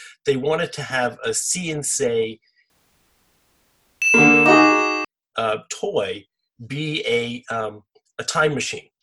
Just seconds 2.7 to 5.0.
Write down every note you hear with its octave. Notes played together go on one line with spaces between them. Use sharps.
E7
D3 A#3
D#4 F#4 G#4 D6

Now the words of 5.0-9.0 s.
uh, toy be a um, a time machine